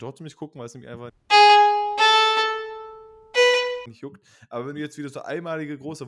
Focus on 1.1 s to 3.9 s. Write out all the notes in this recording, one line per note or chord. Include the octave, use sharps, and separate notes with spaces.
G#4
A4
B4